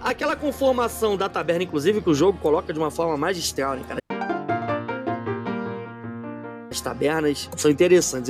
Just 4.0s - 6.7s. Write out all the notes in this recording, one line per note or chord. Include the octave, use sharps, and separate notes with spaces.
G3 A#3 A#4
G5
D3 F4 F5
A#2 F4 F5
F5
A#2 D4 D5
A#3 C4 A#4
A#2 F4
A#2 G4
G3 A#3 A#4
A#2
A#3
A#2
D4
A#3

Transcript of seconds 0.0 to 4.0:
Aquela conformação da taberna, inclusive, que o jogo coloca de uma forma magistral, né, cara?